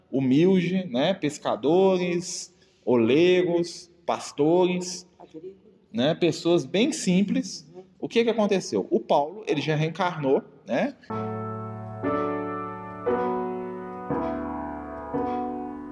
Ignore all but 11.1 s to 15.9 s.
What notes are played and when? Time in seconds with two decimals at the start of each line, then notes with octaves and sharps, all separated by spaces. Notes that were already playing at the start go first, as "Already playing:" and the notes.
Already playing: A2 F#3 A3 F#4 A4
12.03 F#3 D4 A4 D5
13.06 F#3 B3 F#4 B4
14.10 D2 D3 B3 E4
15.14 D3 B3 F#4